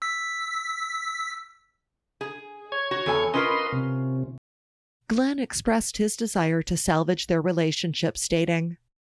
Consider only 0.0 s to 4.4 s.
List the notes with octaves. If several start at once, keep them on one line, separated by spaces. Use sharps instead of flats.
E6 B6
G#4
C#5 G#6
F#4
E2 A4 G#5
C#4 F4 A#4 B4 D#5 C6
C3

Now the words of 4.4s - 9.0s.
Glenn expressed his desire to salvage their relationship, stating,